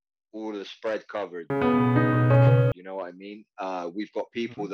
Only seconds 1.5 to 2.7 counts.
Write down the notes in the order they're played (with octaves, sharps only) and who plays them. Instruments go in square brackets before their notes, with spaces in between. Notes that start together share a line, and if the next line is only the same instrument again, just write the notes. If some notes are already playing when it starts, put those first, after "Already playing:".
Already playing: [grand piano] C#3
B3
[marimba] B2
[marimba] C#3 [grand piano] D#4
[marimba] B2
[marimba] B2 [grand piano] C#4
[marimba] C#3